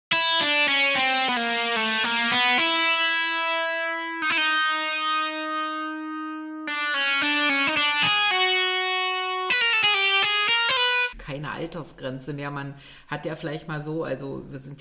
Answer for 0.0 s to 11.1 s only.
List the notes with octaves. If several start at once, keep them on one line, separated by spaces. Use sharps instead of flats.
E4
D4
C#4
C4
B3
A#3
A3
A#3
B3
E4
D#4
E4
D#4
D4
C#4
D4
C#4
D#4
D4
G#4
F#4
B4
A#4
A4
G#4
G4
G#4
A#4
C5
B4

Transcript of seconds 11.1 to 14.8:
keine Altersgrenze mehr. Man hat ja vielleicht mal so, also wir sind